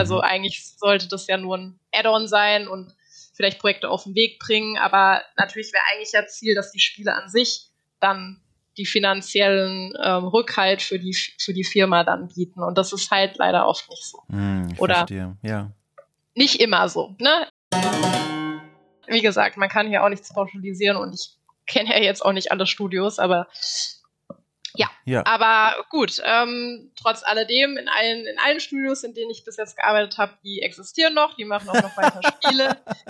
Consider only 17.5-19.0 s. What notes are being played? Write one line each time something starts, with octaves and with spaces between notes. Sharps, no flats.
F#3
G#2
D#3
F#3
D#3